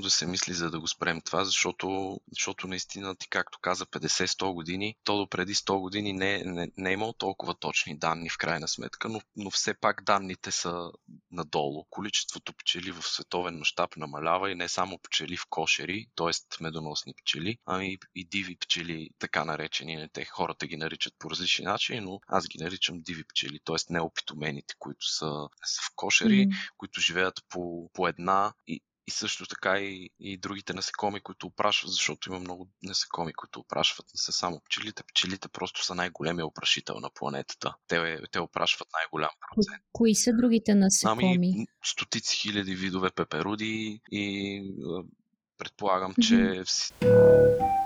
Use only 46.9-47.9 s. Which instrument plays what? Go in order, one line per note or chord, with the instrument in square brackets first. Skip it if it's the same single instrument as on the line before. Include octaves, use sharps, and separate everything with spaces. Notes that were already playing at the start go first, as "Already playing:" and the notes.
[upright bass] D1 [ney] B4
[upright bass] D#4 [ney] G5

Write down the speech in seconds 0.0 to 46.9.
да се мисли за да го спрем това, защото, защото наистина ти, както каза, 50-100 години, то до преди 100 години не, не, не е имало толкова точни данни в крайна сметка, но, но все пак данните са надолу. Количеството пчели в световен мащаб намалява и не само пчели в кошери, т.е. медоносни пчели, ами и диви пчели, така наречени. Не, те хората ги наричат по различни начини, но аз ги наричам диви пчели, т.е. неопитомените, които са, са в кошери, mm. които живеят по, по една и и също така и, и другите насекоми, които опрашват, защото има много насекоми, които опрашват. Не са само пчелите. Пчелите просто са най-големия опрашител на планетата. Те, те опрашват най-голям процент. Кои са другите насекоми? Ами, стотици хиляди видове пеперуди и Предполагам, mm-hmm. че